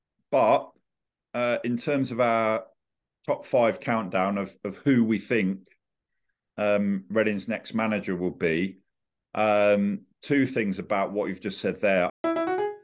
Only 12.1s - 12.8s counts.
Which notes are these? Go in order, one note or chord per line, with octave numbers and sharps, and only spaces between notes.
E4
E4
F#4
G#4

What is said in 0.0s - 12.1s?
but uh, in terms of our top five countdown of of who we think um, Reading's next manager will be, um, two things about what you've just said there.